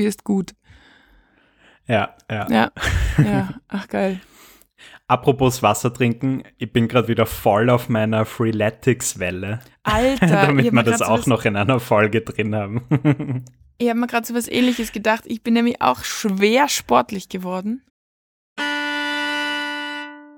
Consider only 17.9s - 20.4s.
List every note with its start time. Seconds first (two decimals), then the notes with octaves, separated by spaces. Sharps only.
18.58 D4 B5